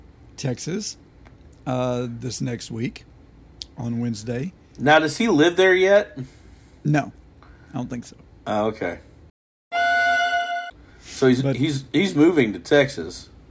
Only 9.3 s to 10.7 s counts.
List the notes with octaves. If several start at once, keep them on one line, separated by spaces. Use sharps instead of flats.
F5 F#6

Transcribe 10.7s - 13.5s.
So he's But- he's he's moving to Texas.